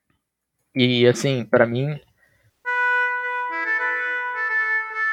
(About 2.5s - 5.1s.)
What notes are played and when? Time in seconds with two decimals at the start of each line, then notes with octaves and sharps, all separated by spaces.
2.66 B4
3.23 B4
3.51 E4
3.65 A4
3.79 B4
4.35 A4
4.50 A4
4.93 A4